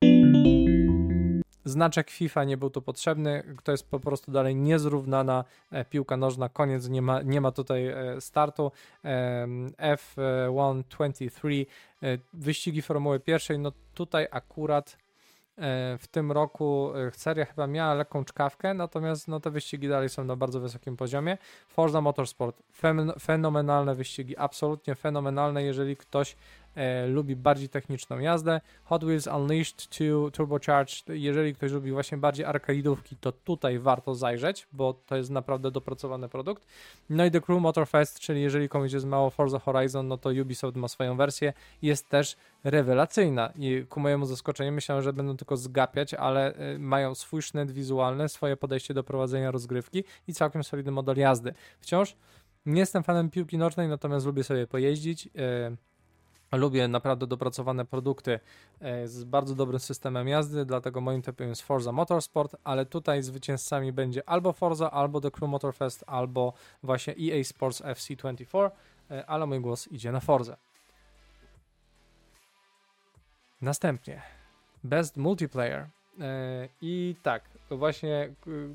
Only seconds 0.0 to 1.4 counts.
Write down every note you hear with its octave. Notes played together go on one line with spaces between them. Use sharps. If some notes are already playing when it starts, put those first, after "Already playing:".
F3 B3 D4
D3
D4
A1 C4 E4
F3
E2
F3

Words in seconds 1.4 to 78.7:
znaczek FIFA nie był tu potrzebny. To jest po prostu dalej niezrównana e, piłka nożna. Koniec, nie ma, nie ma tutaj e, startu. E, F123, e, wyścigi Formuły pierwszej, no tutaj akurat w tym roku seria chyba miała lekką czkawkę, natomiast no, te wyścigi dalej są na bardzo wysokim poziomie. Forza Motorsport, fenomenalne wyścigi, absolutnie fenomenalne, jeżeli ktoś e, lubi bardziej techniczną jazdę. Hot Wheels Unleashed 2 Turbocharged, jeżeli ktoś lubi właśnie bardziej arkaidówki, to tutaj warto zajrzeć, bo to jest naprawdę dopracowany produkt. No i The Crew Motorfest, czyli jeżeli komuś jest mało Forza Horizon, no to Ubisoft ma swoją wersję, jest też rewelacyjna i ku mojemu zaskoczeniu myślałem, że będą tylko zgapiać, ale y, mają swój sznyt wizualny, swoje podejście do prowadzenia rozgrywki i całkiem solidny model jazdy. Wciąż nie jestem fanem piłki nożnej, natomiast lubię sobie pojeździć. Lubię naprawdę dopracowane produkty e, z bardzo dobrym systemem jazdy, dlatego moim typem jest Forza Motorsport, ale tutaj zwycięzcami będzie albo Forza, albo The Crew Motorfest, albo właśnie EA Sports FC24, e, ale mój głos idzie na Forza. Następnie Best Multiplayer. E, I tak, właśnie